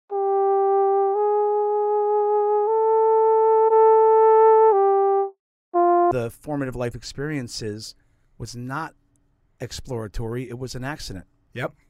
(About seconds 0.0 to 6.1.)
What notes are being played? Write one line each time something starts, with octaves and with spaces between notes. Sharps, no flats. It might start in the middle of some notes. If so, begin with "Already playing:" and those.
G4
G#4
A4
A4
G4
F4